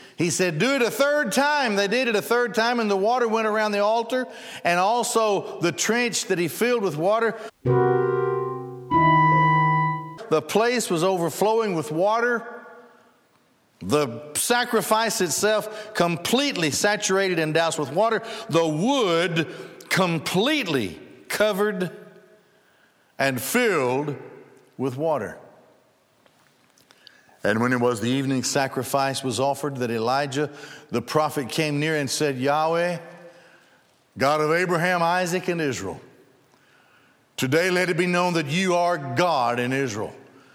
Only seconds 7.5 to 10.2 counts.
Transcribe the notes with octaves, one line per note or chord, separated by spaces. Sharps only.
C3 C4 F#4 G4 A#4 B4
D#3 D#4 E4 B5
C5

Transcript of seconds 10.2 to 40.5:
The place was overflowing with water. The sacrifice itself completely saturated and doused with water. The wood completely covered and filled with water. And when it was the evening sacrifice was offered, that Elijah the prophet came near and said, Yahweh, God of Abraham, Isaac, and Israel, today let it be known that you are God in Israel,